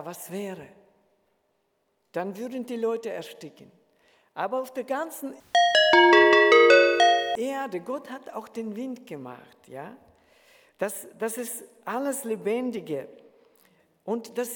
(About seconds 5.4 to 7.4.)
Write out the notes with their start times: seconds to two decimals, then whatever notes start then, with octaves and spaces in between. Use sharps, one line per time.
5.55 F5
5.75 D#5
5.93 F4
6.13 G#4
6.33 G#4
6.52 A#4
6.70 C#5
7.00 F5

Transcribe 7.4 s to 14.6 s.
Erde, Gott hat auch den Wind gemacht, ja? Das, das ist alles Lebendige. Und das